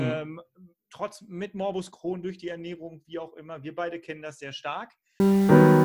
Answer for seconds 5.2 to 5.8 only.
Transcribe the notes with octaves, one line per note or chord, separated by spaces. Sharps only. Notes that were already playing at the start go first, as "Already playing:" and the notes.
Already playing: G3
D#3 F#3 B3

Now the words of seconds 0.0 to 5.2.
ähm, trotz mit Morbus Crohn durch die Ernährung, wie auch immer. Wir beide kennen das sehr stark.